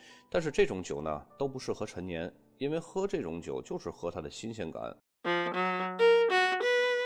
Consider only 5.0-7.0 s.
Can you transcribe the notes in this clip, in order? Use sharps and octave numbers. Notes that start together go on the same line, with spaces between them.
F3
F#3
A#4
F#4
B4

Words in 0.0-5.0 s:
但是这种酒呢都不适合陈年，因为喝这种酒就是喝它的新鲜感。